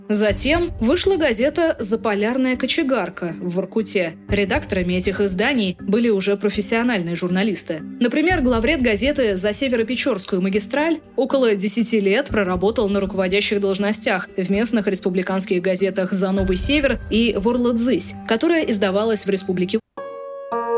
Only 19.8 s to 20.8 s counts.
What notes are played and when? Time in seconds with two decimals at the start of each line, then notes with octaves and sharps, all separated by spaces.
19.97 C#5
20.52 A#3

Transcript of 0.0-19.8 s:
Затем вышла газета «Заполярная кочегарка» в Воркуте. Редакторами этих изданий были уже профессиональные журналисты. Например, главред газеты «За Северо-Печорскую магистраль» около 10 лет проработал на руководящих должностях в местных республиканских газетах «За Новый Север» и «Ворладзысь», которая издавалась в республике